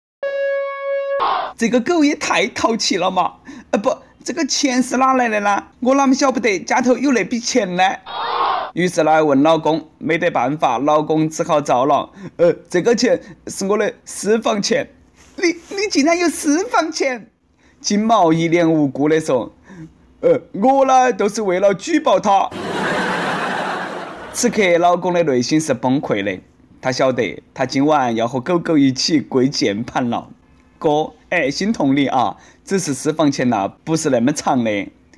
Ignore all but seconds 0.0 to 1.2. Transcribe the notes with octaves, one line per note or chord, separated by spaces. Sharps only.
C#5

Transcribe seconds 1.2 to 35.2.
这个狗也太淘气了嘛！啊不。这个钱是哪来的呢？我哪么晓不得家头有那笔钱呢？于是呢，问老公，没得办法，老公只好招了。呃，这个钱是我的私房钱。你你竟然有私房钱？金毛一脸无辜的说：“呃，我呢都是为了举报他。”此刻，老公的内心是崩溃的，他晓得他今晚要和狗狗一起跪键盘了。哥，哎，心痛你啊！只是私房钱呐，不是那么藏的。